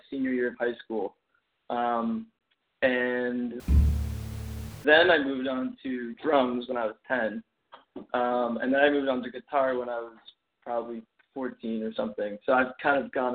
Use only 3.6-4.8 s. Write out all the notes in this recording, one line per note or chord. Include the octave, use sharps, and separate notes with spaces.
D2 A2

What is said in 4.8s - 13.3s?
then I moved on to drums when I was ten, um, and then I moved on to guitar when I was probably 14 or something. So I've kind of gone